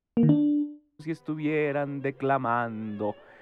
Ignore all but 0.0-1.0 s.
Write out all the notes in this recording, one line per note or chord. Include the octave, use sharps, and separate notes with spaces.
A#3
D#3
D4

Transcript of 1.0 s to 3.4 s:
si estuvieran declamando.